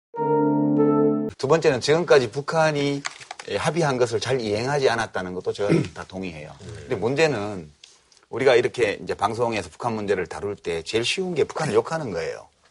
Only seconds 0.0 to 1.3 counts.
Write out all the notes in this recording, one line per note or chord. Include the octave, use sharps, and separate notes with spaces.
D3 A3 C4 A#4
A4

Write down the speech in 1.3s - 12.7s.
두 번째는 지금까지 북한이 합의한 것을 잘 이행하지 않았다는 것도 제가 다 동의해요. 근데 문제는 우리가 이렇게 이제 방송에서 북한 문제를 다룰 때 제일 쉬운 게 북한을 욕하는 거예요.